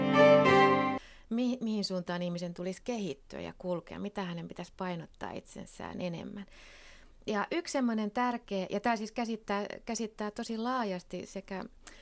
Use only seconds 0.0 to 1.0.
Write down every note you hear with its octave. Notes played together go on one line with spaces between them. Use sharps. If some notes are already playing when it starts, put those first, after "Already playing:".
Already playing: G2 D3 G3 C4
A4 D5
G4 C5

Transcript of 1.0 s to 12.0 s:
mi, mihin suuntaan ihmisen tulisi kehittyä ja kulkea, mitä hänen pitäisi painottaa itsensään enemmän. Ja yksi semmoinen tärkeä, ja tämä siis käsittää, käsittää tosi laajasti sekä